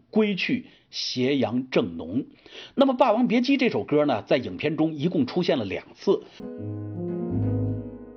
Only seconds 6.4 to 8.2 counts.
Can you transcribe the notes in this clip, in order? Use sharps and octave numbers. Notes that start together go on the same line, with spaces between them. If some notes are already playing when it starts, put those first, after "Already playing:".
Already playing: G#3 B3
G#2
F3
G#3
A#3
G#1 A#3
G#3 B3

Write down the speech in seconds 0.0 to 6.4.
归去，斜阳正浓。那么，《霸王别姬》这首歌呢，在影片中一共出现了两次。